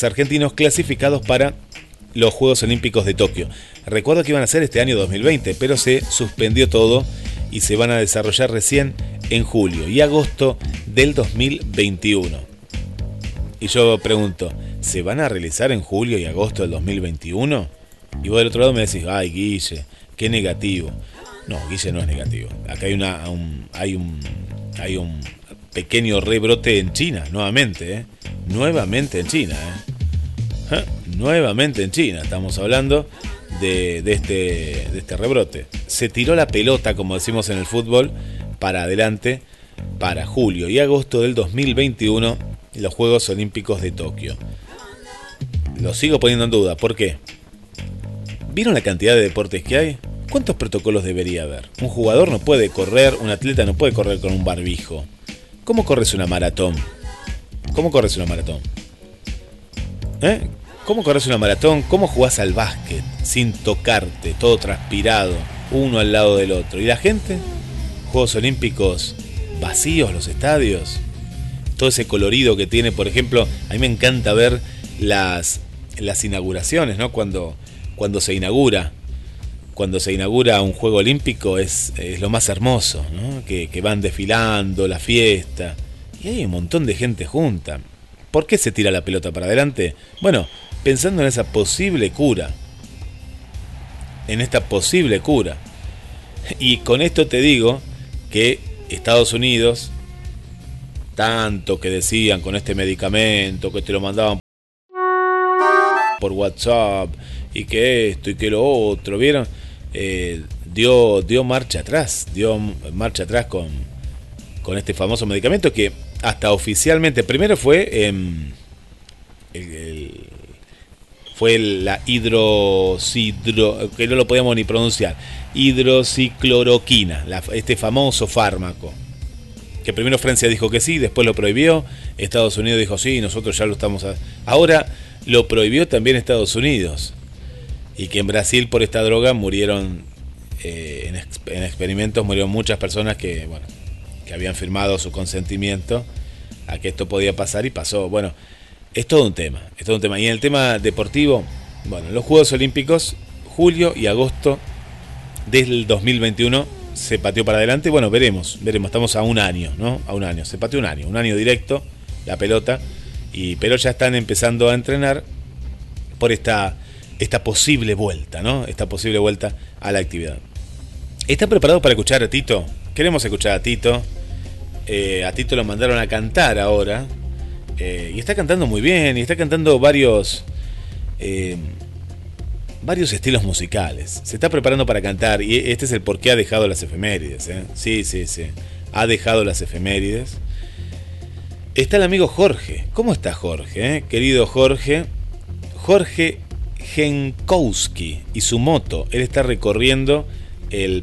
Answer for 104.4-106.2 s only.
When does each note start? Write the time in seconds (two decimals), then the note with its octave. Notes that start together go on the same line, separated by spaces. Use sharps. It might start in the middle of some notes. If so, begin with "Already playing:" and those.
104.92 F#4
105.60 D#4 G4 G5
105.96 E5 A5